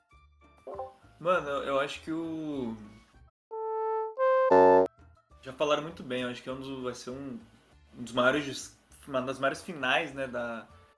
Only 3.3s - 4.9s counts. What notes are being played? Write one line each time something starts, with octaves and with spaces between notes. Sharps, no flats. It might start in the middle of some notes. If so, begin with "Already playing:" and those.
A4
C5
F#2 A5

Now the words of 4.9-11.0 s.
Já falaram muito bem, eu acho que é um dos, vai ser um, um dos maiores. Uma das maiores finais, né, da